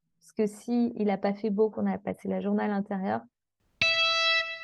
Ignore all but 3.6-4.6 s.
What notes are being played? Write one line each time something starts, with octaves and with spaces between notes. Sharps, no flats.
E5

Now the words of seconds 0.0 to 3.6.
Parce que si il a pas fait beau, qu'on a passé la journée à l'intérieur,